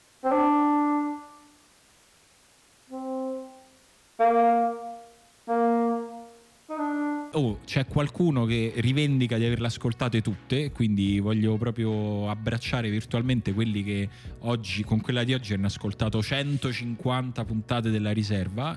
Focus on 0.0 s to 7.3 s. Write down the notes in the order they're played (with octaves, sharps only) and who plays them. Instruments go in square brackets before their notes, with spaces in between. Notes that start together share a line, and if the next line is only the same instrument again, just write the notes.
[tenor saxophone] C4
D4
C4
A#3
A#3
D#4
D4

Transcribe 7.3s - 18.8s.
Oh, c'è qualcuno che rivendica di averle ascoltate tutte. Quindi voglio proprio abbracciare virtualmente quelli che oggi, con quella di oggi, hanno ascoltato 150 puntate della riserva.